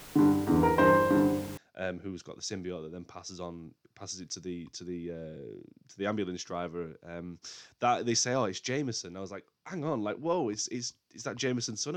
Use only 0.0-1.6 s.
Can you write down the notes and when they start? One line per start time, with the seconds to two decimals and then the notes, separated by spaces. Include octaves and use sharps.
0.15 G2 D3
0.47 E2 D3
0.63 A#4
0.78 G2 E3 C5
1.10 G2 D3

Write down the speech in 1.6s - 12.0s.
um, who's got the symbiote that then passes on passes it to the to the uh, to the ambulance driver. Um, that they say, oh, it's Jameson. I was like, hang on, like, whoa, it's is is that Jameson's son?